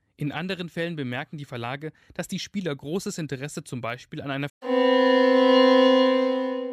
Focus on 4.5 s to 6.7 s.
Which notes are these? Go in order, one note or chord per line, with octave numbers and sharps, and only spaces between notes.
B3 C4